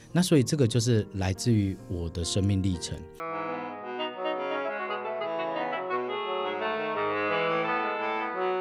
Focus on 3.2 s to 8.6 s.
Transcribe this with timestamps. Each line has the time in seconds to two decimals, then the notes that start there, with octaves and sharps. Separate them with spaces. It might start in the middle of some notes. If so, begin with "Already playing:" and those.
Already playing: E3
3.28 G#2
3.46 B3
3.64 G#3
3.81 B2
3.98 B3 D#4
4.15 F#3
4.25 D#4
4.34 C#3
4.50 C#4 D#4
4.64 E4
4.69 G#3
4.77 F#4
4.86 B2 G#4
5.04 A3 A4
5.21 E3 G#4
5.37 C#3 F#4
5.56 B3 D#4
5.73 F#3 E4
5.90 B2 F#4
6.08 A3 G#4
6.25 F#3
6.42 G#2
6.60 A3
6.77 D#3
6.95 G#2
7.12 G#3
7.30 E3
7.48 A2
7.65 B3 A4
7.82 G#3
7.99 A2
8.17 B3
8.35 F#3